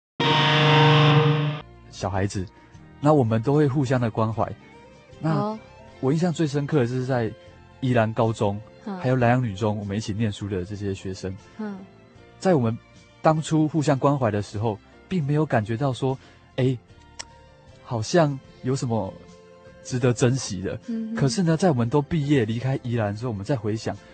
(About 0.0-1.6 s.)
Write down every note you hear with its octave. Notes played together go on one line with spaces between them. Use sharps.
D3 A#4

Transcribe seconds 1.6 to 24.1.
小孩子，那我们都会互相的关怀。那我印象最深刻的就是在宜兰高中，还有南阳女中，我们一起念书的这些学生。嗯在我们当初互相关怀的时候，并没有感觉到说，哎，好像有什么值得珍惜的。嗯可是呢，在我们都毕业离开宜兰之后，我们再回想，